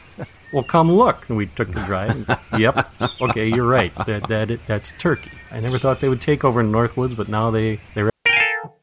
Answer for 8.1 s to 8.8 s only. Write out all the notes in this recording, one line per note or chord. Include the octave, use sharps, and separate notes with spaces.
A4 A#4 F5 G5 G#5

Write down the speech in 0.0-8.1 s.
She said, well, come look. And we took the drive. and, yep. Okay, you're right. That that that's a turkey. I never thought they would take over in the North Woods, but now they they're